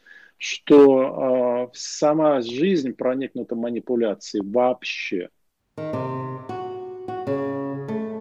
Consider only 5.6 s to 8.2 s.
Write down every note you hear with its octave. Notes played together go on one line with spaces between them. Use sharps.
D#3
C3
F#4
F#4
C#3
A3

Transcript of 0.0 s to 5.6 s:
что сама жизнь проникнута манипуляцией вообще.